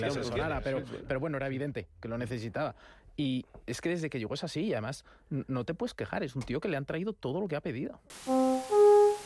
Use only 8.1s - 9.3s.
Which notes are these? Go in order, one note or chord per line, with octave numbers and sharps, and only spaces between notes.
C4
G#4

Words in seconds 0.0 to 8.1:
le sí, sí, asesorara, sí, pero, sí, sí. pero bueno, era evidente que lo necesitaba. Y es que desde que llegó es así, y además no te puedes quejar, es un tío que le han traído todo lo que ha pedido.